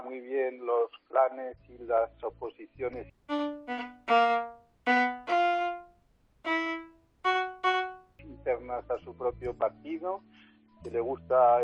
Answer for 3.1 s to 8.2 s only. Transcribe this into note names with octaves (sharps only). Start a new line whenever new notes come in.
D4
B3
A#3
B3
F4
E4
F#4
F#4